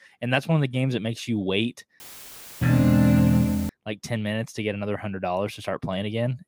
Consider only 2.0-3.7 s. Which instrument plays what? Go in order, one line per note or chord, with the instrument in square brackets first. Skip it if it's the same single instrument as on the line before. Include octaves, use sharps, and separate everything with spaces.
[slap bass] E2 B2 D3 [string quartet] G#3 C4 D4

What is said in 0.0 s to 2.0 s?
And that's one of the games that makes you wait